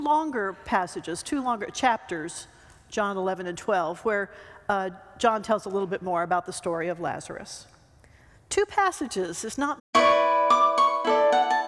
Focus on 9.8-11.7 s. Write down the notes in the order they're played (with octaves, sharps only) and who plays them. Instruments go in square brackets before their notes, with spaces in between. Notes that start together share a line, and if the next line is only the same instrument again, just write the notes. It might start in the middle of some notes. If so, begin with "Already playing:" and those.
[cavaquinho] E4 B4 D5 C#6
D6
C#6
E4 A4 D5
F#5
A5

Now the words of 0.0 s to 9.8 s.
longer passages, two longer chapters, John 11 and 12, where uh, John tells a little bit more about the story of Lazarus. Two passages is not